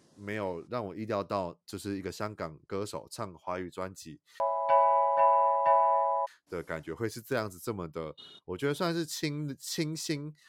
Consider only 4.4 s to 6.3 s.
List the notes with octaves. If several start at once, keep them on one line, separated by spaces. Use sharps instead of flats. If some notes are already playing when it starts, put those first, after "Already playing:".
Already playing: C#5 E5 G#5 B5
C#5 E5 G#5 B5
C#5 E5 G#5 B5
C#5 E5 G#5 B5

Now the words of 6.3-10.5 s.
的感觉会是这样子这么的，我觉得算是清清新，